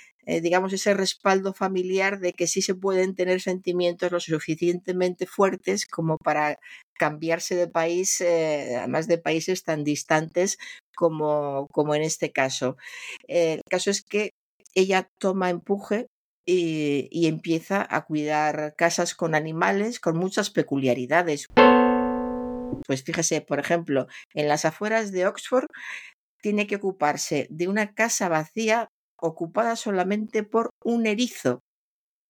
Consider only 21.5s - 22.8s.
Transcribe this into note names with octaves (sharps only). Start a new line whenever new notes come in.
B3 A4 C5 C#5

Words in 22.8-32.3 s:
Pues fíjese, por ejemplo, en las afueras de Oxford tiene que ocuparse de una casa vacía ocupada solamente por un erizo.